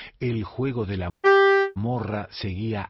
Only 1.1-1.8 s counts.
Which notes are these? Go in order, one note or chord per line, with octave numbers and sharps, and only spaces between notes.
G4